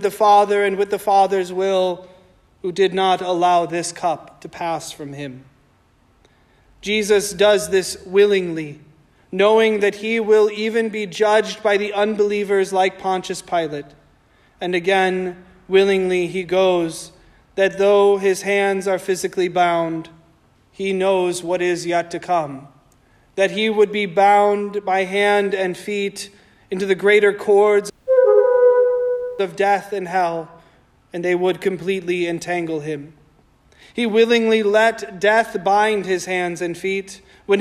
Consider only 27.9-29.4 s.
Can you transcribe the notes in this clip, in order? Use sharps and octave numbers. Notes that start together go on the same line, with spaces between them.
C5
B4
G#4
C5
B4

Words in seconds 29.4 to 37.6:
of death and hell, and they would completely entangle him. He willingly let death bind his hands and feet when